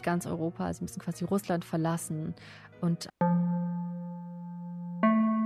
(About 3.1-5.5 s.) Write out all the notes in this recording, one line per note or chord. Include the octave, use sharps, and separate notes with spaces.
F3
A3